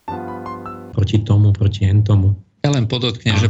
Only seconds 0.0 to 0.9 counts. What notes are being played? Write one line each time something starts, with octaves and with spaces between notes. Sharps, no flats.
G2 F3 B3 F4 A5
B5
C6
E6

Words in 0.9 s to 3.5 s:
proti tomu, proti entomu. Ja len podotknem, a... že